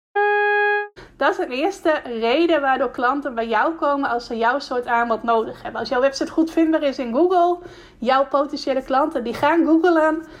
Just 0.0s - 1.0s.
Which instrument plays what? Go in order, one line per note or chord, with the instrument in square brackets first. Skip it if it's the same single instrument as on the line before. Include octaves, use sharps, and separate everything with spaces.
[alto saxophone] G#4